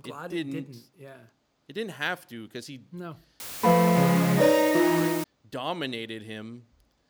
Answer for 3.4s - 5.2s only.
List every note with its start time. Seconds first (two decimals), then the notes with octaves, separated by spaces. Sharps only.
3.63 F3 A3 B4 F5 B5
3.95 C#3 G#3
4.40 D#4 B4 C#5 D5 A#5
4.75 E3 F4